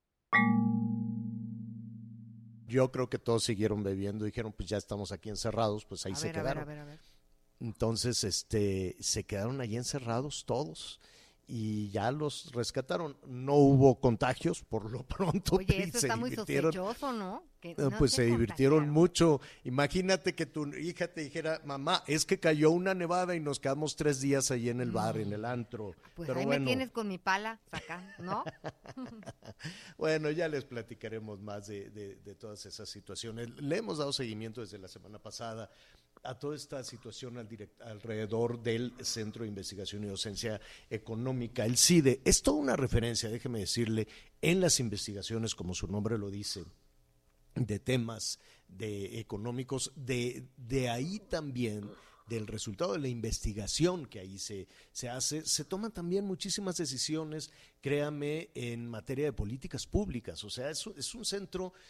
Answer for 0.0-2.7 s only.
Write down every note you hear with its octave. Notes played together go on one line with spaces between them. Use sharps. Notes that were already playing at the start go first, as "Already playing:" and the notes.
A#2 G3 G#3 A#3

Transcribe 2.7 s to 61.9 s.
Yo creo que todos siguieron bebiendo y dijeron, pues ya estamos aquí encerrados, pues ahí se quedaron. Entonces, este, se quedaron allí encerrados todos y ya los rescataron. No hubo contagios por lo pronto. Oye, eso está muy sospechoso, ¿no? Pues se, divirtieron mucho. Imagínate que tu hija te dijera, mamá, es que cayó una nevada y nos quedamos tres días ahí en el bar, en el antro. Pues ahí me tienes con mi pala, saca, ¿no? bueno, ya les platicaremos más de, de todas esas situaciones. Le hemos dado seguimiento desde la semana pasada a toda esta situación alrededor del Centro de Investigación y Docencia Económica, el CIDE. Es toda una referencia, déjeme decirle, en las investigaciones, como su nombre lo dice, de temas de económicos, de, de ahí también del resultado de la investigación que ahí se, se hace, se toman también muchísimas decisiones, créame, en materia de políticas públicas. O sea, es, es un centro